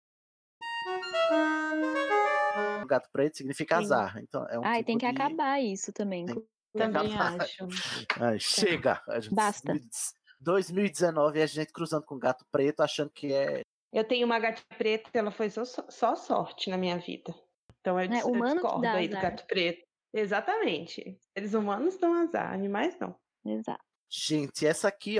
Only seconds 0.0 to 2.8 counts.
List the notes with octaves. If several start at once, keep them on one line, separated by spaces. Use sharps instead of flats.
A#5
F#4
F6
E5
D#4
C5
C#5
G#4
D5
G#3